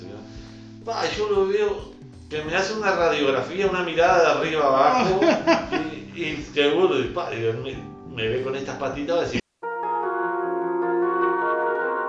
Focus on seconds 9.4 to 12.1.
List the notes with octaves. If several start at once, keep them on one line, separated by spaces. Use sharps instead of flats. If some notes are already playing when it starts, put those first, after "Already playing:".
F3 A#4
A#3 G#4
F4 F#4
F3
C#4
F3
A#3 F4
F4 F#4
A#3 F#4
G#3 A#4
G#3 A#4
A#4
C4 C5